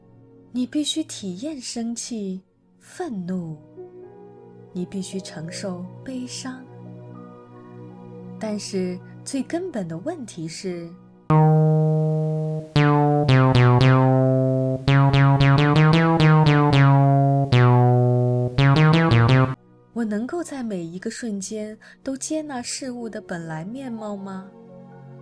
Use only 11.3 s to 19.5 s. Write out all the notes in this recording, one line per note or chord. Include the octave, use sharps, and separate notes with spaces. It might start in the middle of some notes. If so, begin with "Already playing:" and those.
Already playing: D#3
D3
C3
B2
C3
C#3
C#3
C#3
D3
D#3
E3
D#3
D3
C#3
B2
C#3
D#3
E3
A#2
C3